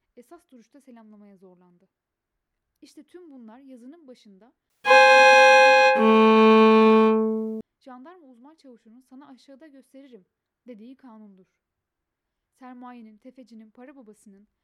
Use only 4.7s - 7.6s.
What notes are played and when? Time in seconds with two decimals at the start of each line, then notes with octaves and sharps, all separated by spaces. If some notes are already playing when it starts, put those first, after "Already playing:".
4.86 C5 G#5
5.98 A3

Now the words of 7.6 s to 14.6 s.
jandarma uzman çavuşunun sana aşağıda gösteririm dediği kanundur. Sermayenin, tefecinin, para babasının,